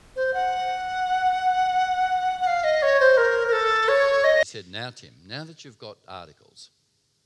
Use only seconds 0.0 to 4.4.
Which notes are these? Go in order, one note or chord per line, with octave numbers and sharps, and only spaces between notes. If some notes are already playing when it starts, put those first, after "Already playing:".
C5
F#5
F#5
F5
D#5
C#5
C5
A#4
A#4
A4
C#5
D#5